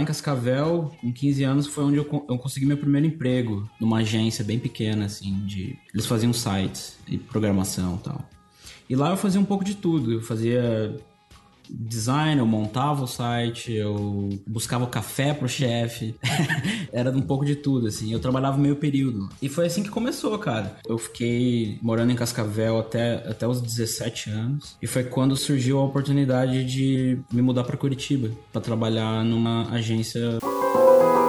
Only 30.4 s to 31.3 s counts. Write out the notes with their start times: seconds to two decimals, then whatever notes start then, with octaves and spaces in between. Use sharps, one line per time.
30.42 C#4 G4 B4
30.61 C5
30.74 B2 E4 C5
30.87 G4 B4
31.00 E3 G#4 B4
31.15 G4 A#4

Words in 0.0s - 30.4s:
em Cascavel, com 15 anos, foi onde eu, eu consegui meu primeiro emprego, numa agência bem pequena, assim, de... Eles faziam sites e programação e tal. E lá eu fazia um pouco de tudo. Eu fazia design, eu montava o site, eu buscava café pro chefe. Era um pouco de tudo, assim. Eu trabalhava meio período. E foi assim que começou, cara. Eu fiquei morando em Cascavel até, até os 17 anos. E foi quando surgiu a oportunidade de me mudar para Curitiba, para trabalhar numa agência